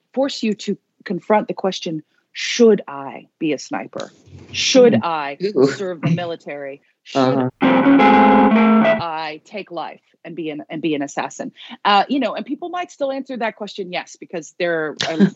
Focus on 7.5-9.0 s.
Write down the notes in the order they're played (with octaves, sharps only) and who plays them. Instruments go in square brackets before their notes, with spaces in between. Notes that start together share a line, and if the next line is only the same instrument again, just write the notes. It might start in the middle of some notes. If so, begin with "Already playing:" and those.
[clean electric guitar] C3 F3 G3 A#3 C4
D#2 C#4
G#3 A3 B3 C4 G#4
A3 A#4
D#2 E5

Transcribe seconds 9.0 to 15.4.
I take life and be an and be an assassin? Uh, you know, and people might still answer that question yes, because there are a